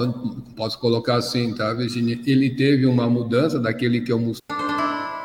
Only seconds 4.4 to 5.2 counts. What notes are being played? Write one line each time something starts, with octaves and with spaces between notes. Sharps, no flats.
D4
C5
D4
E4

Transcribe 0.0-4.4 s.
posso colocar assim, tá, Virginia? Ele teve uma mudança daquele que eu